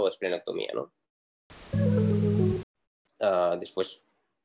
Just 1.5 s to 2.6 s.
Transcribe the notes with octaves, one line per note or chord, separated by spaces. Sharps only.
G#2 E3 G#3 C#5
B4
A4
G#4
G#4
F#4